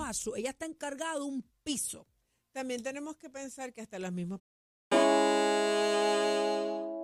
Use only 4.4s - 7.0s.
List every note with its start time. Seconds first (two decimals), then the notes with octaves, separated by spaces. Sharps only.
4.92 G#3 C#4 E4 C#6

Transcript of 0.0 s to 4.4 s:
a su, ella está encargada de un piso. También tenemos que pensar que hasta las mismas